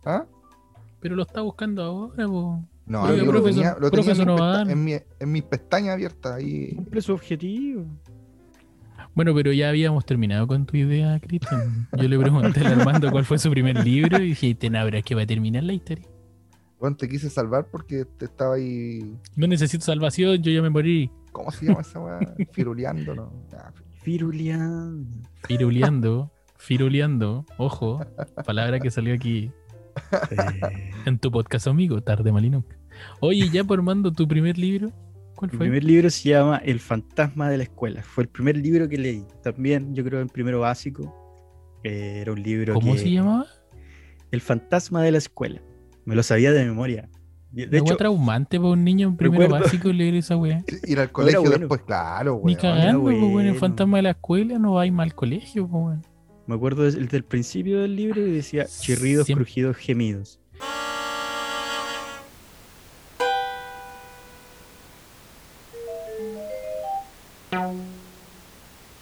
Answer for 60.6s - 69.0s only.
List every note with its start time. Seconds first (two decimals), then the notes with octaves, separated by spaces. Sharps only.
60.61 A#3 C#4 D4
63.20 B4 G5
65.73 A#4
65.87 E5
66.07 A4
66.19 G#3
66.36 D#5
66.50 C5
66.63 D#5
66.83 G5
67.52 F#3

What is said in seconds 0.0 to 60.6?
¿Ah? Pero lo está buscando ahora, po. No, amigo, lo profesor, tenía, lo tenía en, mis Noval. pesta- en, mi- en mis pestañas abiertas ahí. Cumple su objetivo. Bueno, pero ya habíamos terminado con tu idea, Cristian. Yo le pregunté al Armando cuál fue su primer libro y dije, "Te no, pero es que va a terminar la historia. Weón, te quise salvar porque te estaba ahí. No necesito salvación, yo ya me morí. ¿Cómo se llama esa weá? Firuleando, ¿no? Ah, Firulian. Firuleando, firuleando, ojo, palabra que salió aquí Eh, en tu podcast amigo, Tarde Malino. Oye, ya por Armando, tu primer libro, ¿cuál Mi fue? primer libro se llama El fantasma de la escuela. Fue el primer libro que leí. También, yo creo, en primero básico. Eh, era un libro ¿Cómo que- se llamaba? El fantasma de la escuela. Me lo sabía de memoria. De hecho, traumante para un niño en primero recuerdo- básico leer esa weá. Ir al colegio bueno. después, claro, Ni cagando, pues, weón, el bueno. fantasma de la escuela no va a ir mal al colegio, pues, weón. me acuerdo desde el principio del libro y decía chirridos, Siempre- crujidos, gemidos.